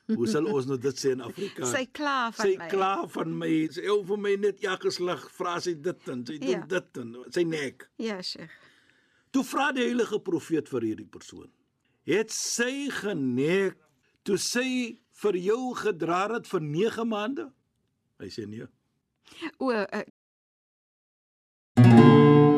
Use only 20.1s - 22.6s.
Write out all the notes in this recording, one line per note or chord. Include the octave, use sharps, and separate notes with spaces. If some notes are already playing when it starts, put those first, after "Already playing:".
B2
F#3
A#2
D3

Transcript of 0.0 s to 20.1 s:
Hoe sal ons nou dit sê in Afrikaans? Sy kla van sy my. kla van my. Sy ou vir my net ja geslag, vra sy dit en sy doen Ja. dit en sy nek. Ja, Sheikh. Toe vra die heilige profeet vir hierdie persoon. Het sy genek toe sy vir jou gedra het vir 9 maande? Hy sê nee. O, uh,